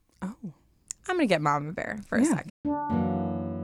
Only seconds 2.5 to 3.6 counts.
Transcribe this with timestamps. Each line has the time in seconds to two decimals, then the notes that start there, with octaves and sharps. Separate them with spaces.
2.65 D4
2.90 F#2 E3 F#3 A#3